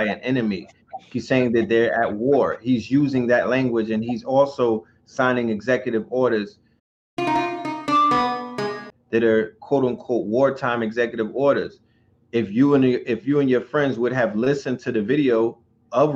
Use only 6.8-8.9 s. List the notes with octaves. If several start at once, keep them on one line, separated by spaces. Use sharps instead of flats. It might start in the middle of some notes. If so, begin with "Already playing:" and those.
F4
D#4
F4
D#4
D4
B3
G#3